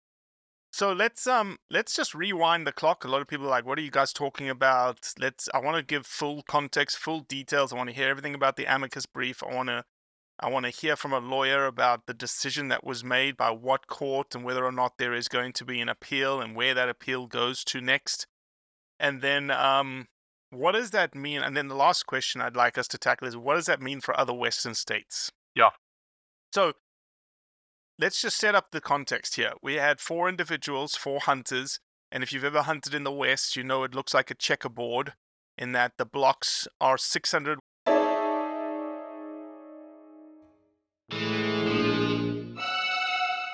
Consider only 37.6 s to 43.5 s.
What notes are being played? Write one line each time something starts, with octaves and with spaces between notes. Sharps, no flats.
D#4 G#4 C#5 D5 E5 A5
A2 E3 G#3
A#1 F3
F#5 E6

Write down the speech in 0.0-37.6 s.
So let's um let's just rewind the clock. A lot of people are like, "What are you guys talking about?" Let's. I want to give full context, full details. I want to hear everything about the amicus brief. I want to I want to hear from a lawyer about the decision that was made by what court and whether or not there is going to be an appeal and where that appeal goes to next. And then, um, what does that mean? And then the last question I'd like us to tackle is what does that mean for other Western states? Yeah. So let's just set up the context here. We had four individuals, four hunters. And if you've ever hunted in the West, you know it looks like a checkerboard in that the blocks are 600.